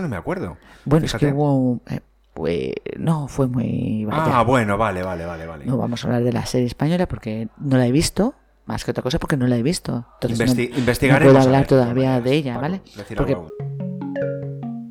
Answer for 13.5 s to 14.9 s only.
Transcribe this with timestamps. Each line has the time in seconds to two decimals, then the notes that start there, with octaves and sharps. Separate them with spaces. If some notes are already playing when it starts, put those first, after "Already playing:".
Already playing: G#4
13.60 C#3
13.80 F#3
14.01 C#4
14.16 C#5
14.22 C#3 A#4
14.43 C#3
14.63 A#3